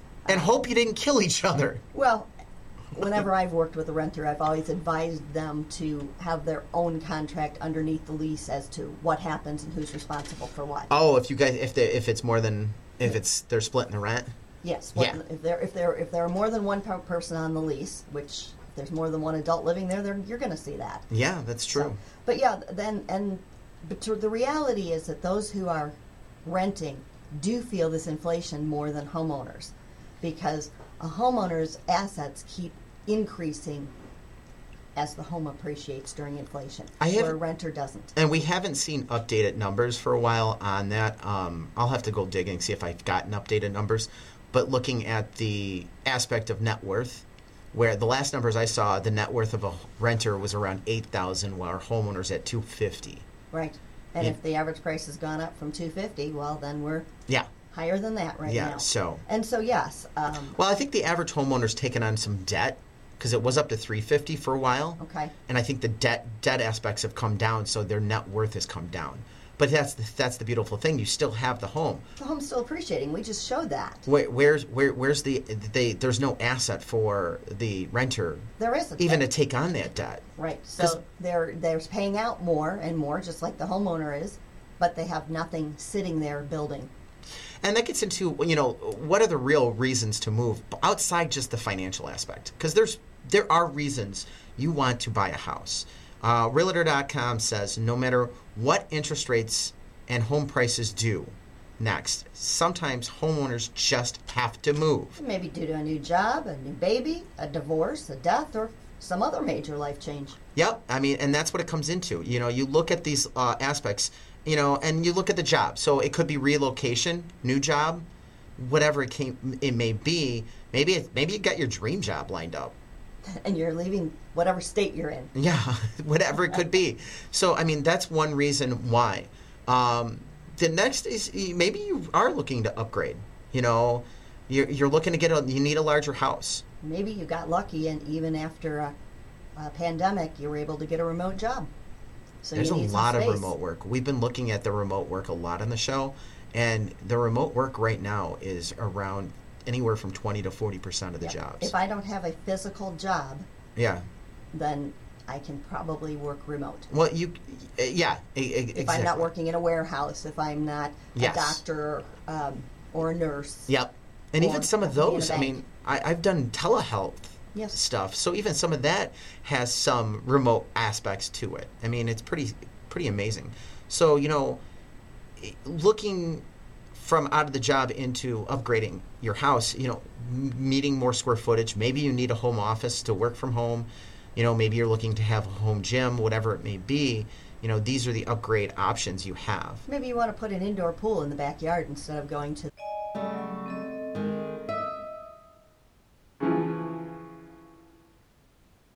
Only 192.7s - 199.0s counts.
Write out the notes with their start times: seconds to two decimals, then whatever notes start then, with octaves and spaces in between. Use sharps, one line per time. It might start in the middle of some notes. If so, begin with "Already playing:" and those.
192.77 D5 D#5 G#5
193.15 C#3 G3 A3
193.34 F#3 C#6
193.66 C4 A4 D#5
194.15 D#3 G#3
194.69 D#5 E5 D#6
196.40 C#3 E3 F3